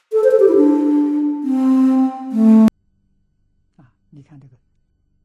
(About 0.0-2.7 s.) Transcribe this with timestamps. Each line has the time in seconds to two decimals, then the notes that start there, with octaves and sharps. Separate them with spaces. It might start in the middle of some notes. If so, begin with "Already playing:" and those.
0.13 A4
0.24 C5
0.31 A4
0.40 G4
0.48 E4
0.56 D4
1.44 C4
2.32 A3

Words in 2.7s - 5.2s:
啊，你看这个